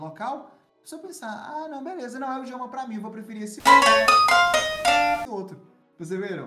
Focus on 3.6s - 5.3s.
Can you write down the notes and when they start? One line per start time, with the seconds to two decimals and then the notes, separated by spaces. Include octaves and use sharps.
3.65 C#4 B4 C5
3.82 A3 C#5
4.08 D#6
4.28 F5 C6
4.54 D#5
4.85 D4 F5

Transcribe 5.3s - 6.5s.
outro. Viram?